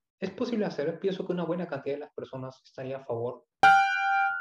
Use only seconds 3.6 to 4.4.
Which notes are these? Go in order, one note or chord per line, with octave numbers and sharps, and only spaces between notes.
G5 F6 F#6